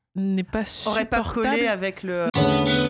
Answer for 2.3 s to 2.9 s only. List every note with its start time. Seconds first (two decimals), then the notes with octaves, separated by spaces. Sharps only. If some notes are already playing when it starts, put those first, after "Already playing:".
2.35 E2 D3 A3 B3 C#4
2.67 B3